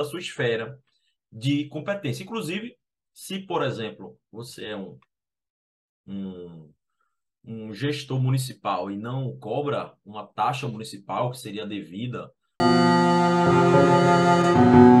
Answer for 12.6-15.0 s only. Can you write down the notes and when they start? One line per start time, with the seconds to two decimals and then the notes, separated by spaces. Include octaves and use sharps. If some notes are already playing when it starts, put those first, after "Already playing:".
Already playing: B2 F3
13.46 C3
13.73 C#3
14.44 F3
14.55 B2 F#3
14.73 B2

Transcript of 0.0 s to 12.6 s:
sua esfera de competência. Inclusive, se, por exemplo, você é um, um, um gestor municipal e não cobra uma taxa municipal que seria devida